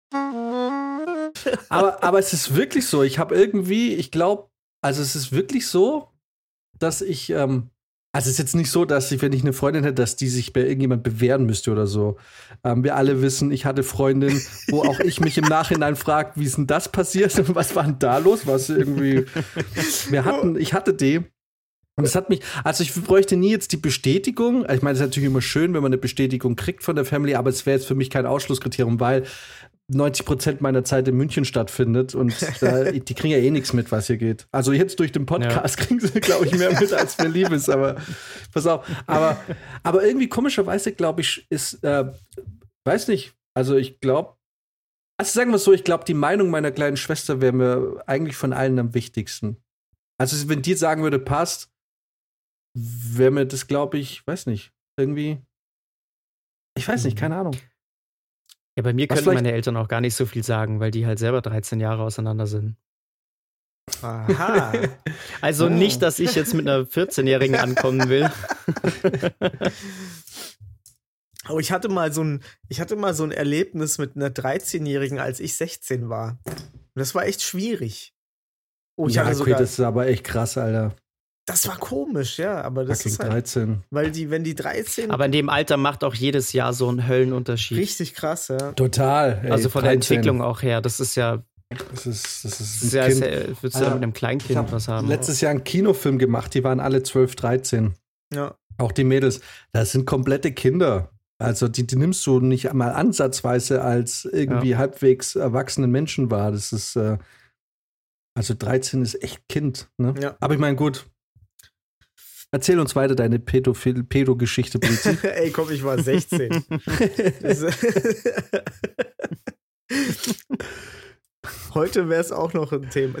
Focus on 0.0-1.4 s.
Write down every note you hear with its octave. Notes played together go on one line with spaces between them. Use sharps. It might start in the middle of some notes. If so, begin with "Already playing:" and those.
C#4
A#3
B3
C#4
D#4
F4
D#4